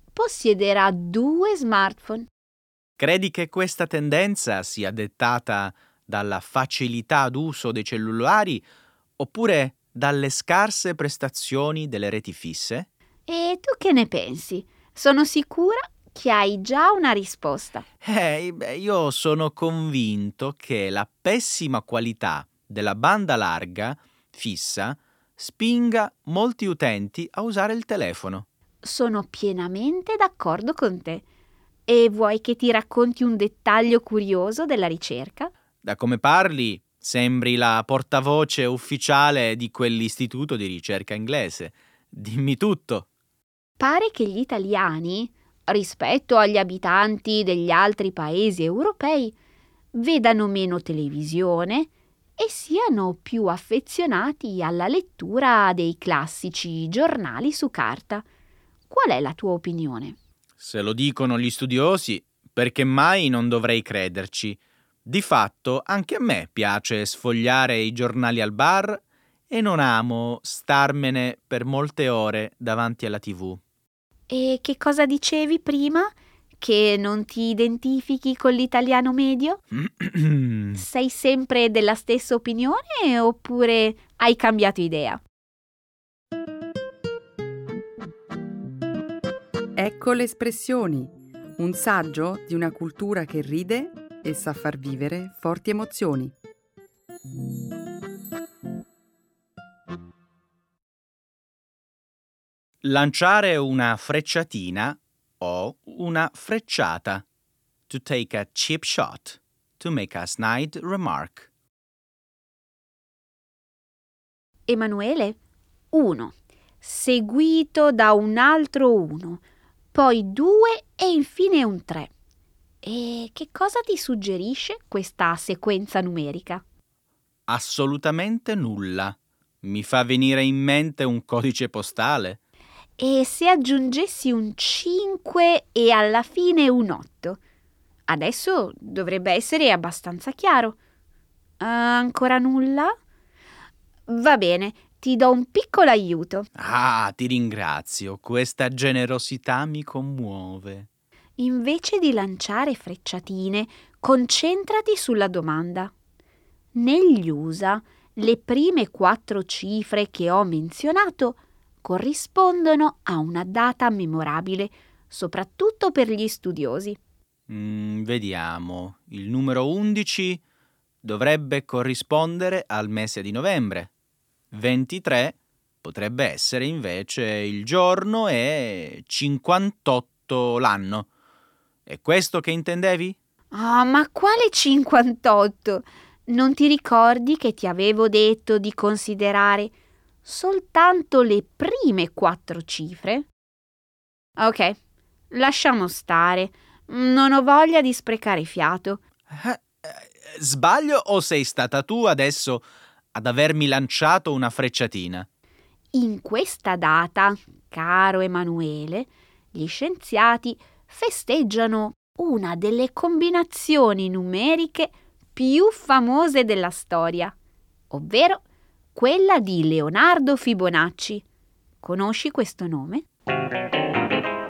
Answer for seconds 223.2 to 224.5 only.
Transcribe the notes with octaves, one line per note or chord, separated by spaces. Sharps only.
G#1 C3 F#4 F5
B2 F#3
D3 D#3 F#3 C4
A1 G2 A#2 B3 F4 A#5
G#2 C3 E3 A3 C4
G#3 E4 C5 D#5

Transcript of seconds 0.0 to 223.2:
possiederà due smartphone. Credi che questa tendenza sia dettata dalla facilità d'uso dei cellulari oppure dalle scarse prestazioni delle reti fisse? E tu che ne pensi? Sono sicura che hai già una risposta. Eh, beh, io sono convinto che la pessima qualità della banda larga fissa spinga molti utenti a usare il telefono. Sono pienamente d'accordo con te. E vuoi che ti racconti un dettaglio curioso della ricerca? Da come parli, sembri la portavoce ufficiale di quell'istituto di ricerca inglese. Dimmi tutto. Pare che gli italiani, rispetto agli abitanti degli altri paesi europei, vedano meno televisione e siano più affezionati alla lettura dei classici giornali su carta. Qual è la tua opinione? Se lo dicono gli studiosi, perché mai non dovrei crederci. Di fatto, anche a me piace sfogliare i giornali al bar e non amo starmene per molte ore davanti alla tv. E che cosa dicevi prima? Che non ti identifichi con l'italiano medio? Sei sempre della stessa opinione oppure hai cambiato idea? Ecco le espressioni, un saggio di una cultura che ride e sa far vivere forti emozioni. Lanciare una frecciatina o una frecciata. To take a cheap shot. To make a snide remark. Emanuele 1, seguito da un altro 1, poi 2 e infine un 3. E che cosa ti suggerisce questa sequenza numerica? Assolutamente nulla. Mi fa venire in mente un codice postale. E se aggiungessi un 5 e alla fine un 8? Adesso dovrebbe essere abbastanza chiaro. Ancora nulla? Va bene, ti do un piccolo aiuto. Ah, ti ringrazio. Questa generosità mi commuove. Invece di lanciare frecciatine, concentrati sulla domanda. Negli USA, le prime quattro cifre che ho menzionato corrispondono a una data memorabile, soprattutto per gli studiosi. Mm, vediamo. Il numero 11 dovrebbe corrispondere al mese di novembre. 23 potrebbe essere invece il giorno e 58 l'anno. È questo che intendevi? Ah, ma quale 58? Non ti ricordi che ti avevo detto di considerare soltanto le prime quattro cifre? Ok, lasciamo stare. Non ho voglia di sprecare fiato. Eh, eh, sbaglio o sei stata tu adesso ad avermi lanciato una frecciatina? In questa data, caro Emanuele, gli scienziati festeggiano una delle combinazioni numeriche più famose della storia, ovvero quella di Leonardo Fibonacci. Conosci questo nome?